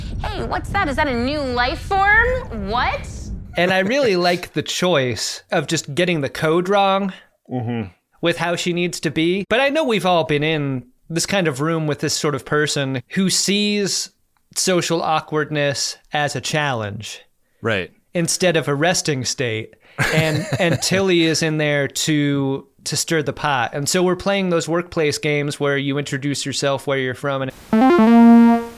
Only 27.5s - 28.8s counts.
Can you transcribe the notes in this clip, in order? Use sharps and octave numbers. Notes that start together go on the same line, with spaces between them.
A3
C4
F4
A3
A#3